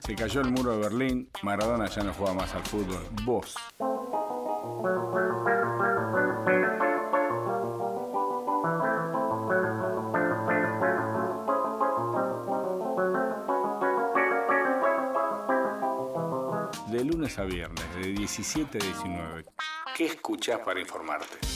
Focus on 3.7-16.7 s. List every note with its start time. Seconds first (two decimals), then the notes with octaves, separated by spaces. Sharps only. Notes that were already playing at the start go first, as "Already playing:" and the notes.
3.80 A3 C4
3.96 B3
4.13 D#4 G#4
4.30 B3
4.46 D#4 G#4
4.64 A#2
4.79 A3
4.84 F#3
4.96 A#2
5.13 F#3 A3
5.30 A#2
5.46 G3 A#3
5.63 A#2
5.79 G3 A#3
5.97 A2
6.13 F#3 B3 D4
6.30 A2
6.46 F#3 B3 D4
6.63 A3
6.80 D4 F4 A4 C#5
6.97 A3
7.13 D4 F4 A4 C#5
7.30 A#2
7.46 G3 A#3
7.63 A#2
7.80 G3 A#3
7.97 B3
8.13 D4 G4 B4
8.31 B3
8.47 D4 G4 B4
8.64 E3
8.80 A3 C4 E4
8.97 E3
9.14 A3 C4 E4
9.31 A2
9.48 F#3 A3
9.63 A2
9.80 F#3 A3
9.97 A2
10.14 F3 A3 D4
10.31 A2
10.48 F3 A3 D4
10.64 A2
10.80 F#3 A3 C#4 F4
10.98 A2
11.15 F#3 A3 C#4 F4
11.30 A3
11.48 C#4 E4 G#4 C5
11.64 A3
11.80 C#4 E4 G#4 C5
11.97 A#2
12.14 G3 C4 D#4
12.31 A#2
12.48 G3 C4 D#4
12.64 F#3
12.81 A3 C4
12.97 F#3
13.14 A3 C4
13.31 G#3
13.48 C#4 F#4 B4
13.64 G#3
13.81 C#4 F#4 B4
13.97 A#3
14.15 C#4 F#4 A4 D5
14.31 A#3
14.49 C#4 F#4 A4 D5
14.65 C4
14.82 E4 G#4 C#5 E5
14.98 C4
15.15 E4 G#4 C#5 E5
15.31 G#3
15.49 C4 E4 G4
15.65 G#3
15.82 C4 E4 G4
15.99 C3
16.15 E3 G#3
16.32 C3
16.48 E3 G#3